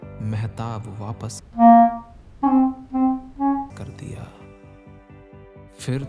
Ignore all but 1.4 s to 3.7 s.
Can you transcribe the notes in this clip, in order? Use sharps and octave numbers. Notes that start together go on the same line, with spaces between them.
A#3
C#4
C4
C4
C#4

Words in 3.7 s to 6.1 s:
کر دیا۔ پھر